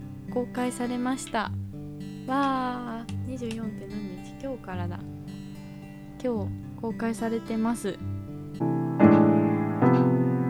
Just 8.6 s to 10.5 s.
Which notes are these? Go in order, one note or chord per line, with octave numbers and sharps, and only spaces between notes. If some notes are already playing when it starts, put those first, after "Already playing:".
Already playing: C3 E3 A3 D4
A2 E3 G#3 D4
C3 F3 B3